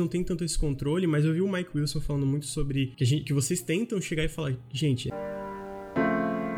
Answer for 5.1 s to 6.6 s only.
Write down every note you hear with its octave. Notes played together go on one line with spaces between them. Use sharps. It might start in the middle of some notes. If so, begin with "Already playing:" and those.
Already playing: D3 G3 A#3
C#3 F3 A3 C4